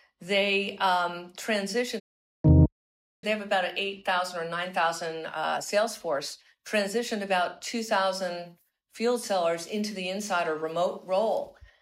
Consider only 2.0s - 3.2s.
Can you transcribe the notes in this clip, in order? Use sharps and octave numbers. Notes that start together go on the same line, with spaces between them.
E2 C3 D#3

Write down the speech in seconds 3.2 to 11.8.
They have about an 8,000 or 9,000 uh, sales force, transitioned about 2,000 field sellers into the insider remote role.